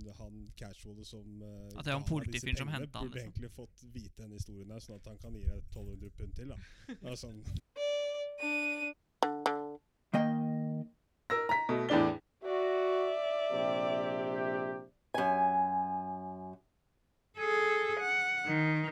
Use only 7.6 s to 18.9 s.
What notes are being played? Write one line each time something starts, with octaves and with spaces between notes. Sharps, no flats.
D5
D4 D#7
D3
D3
D#3 A#3 D#5 G5
A#4 E6 A#6
A#5 B6
B2 A3
E2 A2 D4 D5 G7
F#4 D5 E5
A#1 C3 G4
F#2 G#5
G#4 A4
F#5
D#3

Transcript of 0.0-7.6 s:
han casuale som uh, At det var en politifyr som hentet han, Burde liksom. egentlig fått vite denne historien her, sånn at han kan gi deg 1200 pund til. da Det er sånn,